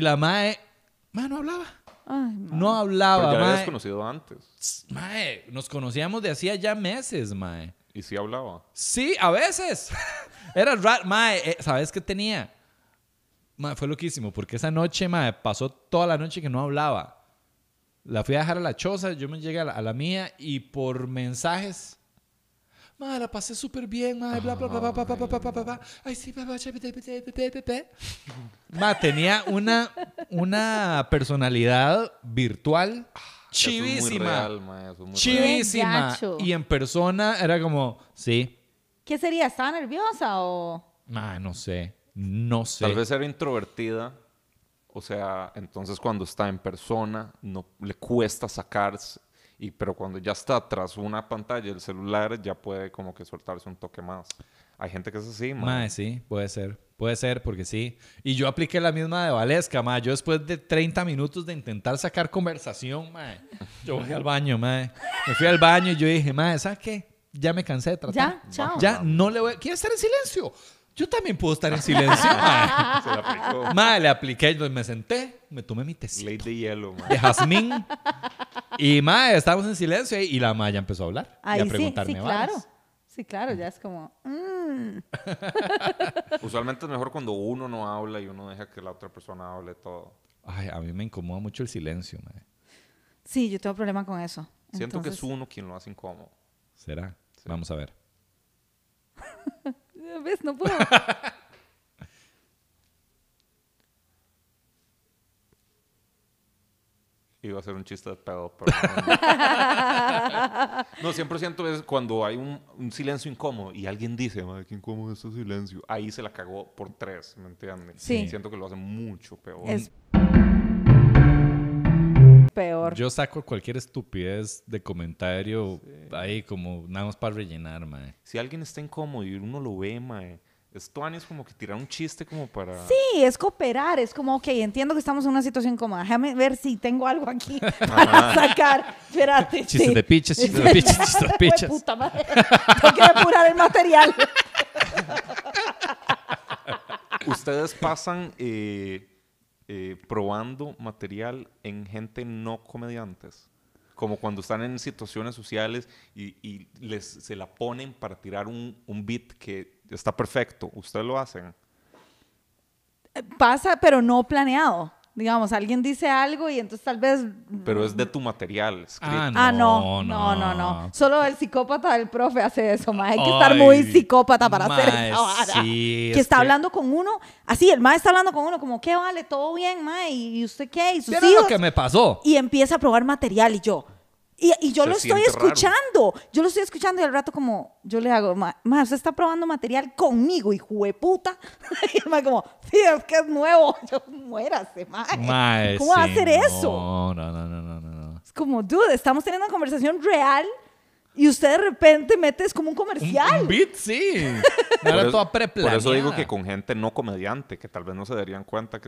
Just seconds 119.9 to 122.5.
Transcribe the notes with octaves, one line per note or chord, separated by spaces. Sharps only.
F3 F#3
F#3 A3
A#2 D3
D3
E3
C3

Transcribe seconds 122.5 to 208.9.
peor. Yo saco cualquier estupidez de comentario ahí como nada más para rellenar, mae. Si alguien está incómodo y uno lo ve, mae, esto es como que tirar un chiste como para... Sí, es cooperar. Es como, ok, entiendo que estamos en una situación cómoda. Déjame ver si tengo algo aquí para sacar. Espérate. Chistes sí. de piches, chistes de piches, chistes de piches. puta madre. Tengo que depurar el material. Ustedes pasan eh, eh, probando material en gente no comediantes. Como cuando están en situaciones sociales y, y les, se la ponen para tirar un, un beat que está perfecto. ¿Ustedes lo hacen? Pasa, pero no planeado. Digamos, alguien dice algo y entonces tal vez... Pero es de tu material escrito. Ah, Ah, no, no, no, no. Solo el psicópata del profe hace eso, ma. Hay que estar muy Ay, psicópata para hacer mae, esa vara. sí, que es está que- hablando con uno, así, el ma está hablando con uno, como, ¿qué vale? ¿Todo bien, ma? ¿Y usted qué? ¿Y sus ¿Vieron lo hijos? que me pasó? Y empieza a probar material y yo... Y, y yo Se lo estoy raro. escuchando. Yo lo estoy escuchando y al rato como yo le hago, ma, ma, usted está probando material conmigo, hijo de puta. y el ma como, sí, es que es nuevo. Yo, muérase, ma. Mae, ¿Cómo va a hacer eso? No, no, no, no, no, no. Es como, dude, estamos teniendo una conversación real y usted de repente metes como un Un, comercial. un beat, sí. Por Era eso, toda por preplaneada. eso digo que con gente no comediante, que tal vez no se darían cuenta que